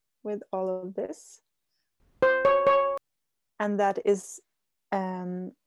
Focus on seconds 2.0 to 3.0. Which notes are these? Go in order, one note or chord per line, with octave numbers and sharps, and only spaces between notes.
C5
C#5
C#5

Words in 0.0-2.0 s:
with all of this